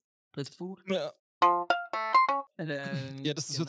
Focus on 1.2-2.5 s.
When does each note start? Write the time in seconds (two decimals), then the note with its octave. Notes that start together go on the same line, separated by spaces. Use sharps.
1.42 F3
1.70 F5
1.93 A3
2.14 C6
2.29 C#4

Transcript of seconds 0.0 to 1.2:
dritte Buch. Ja.